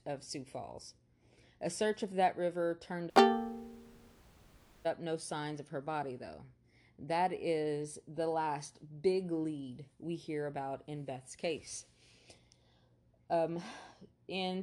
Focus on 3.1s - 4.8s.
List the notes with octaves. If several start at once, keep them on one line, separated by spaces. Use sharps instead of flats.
A#3 G4 A4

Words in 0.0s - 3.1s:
of Sioux Falls. A search of that river turned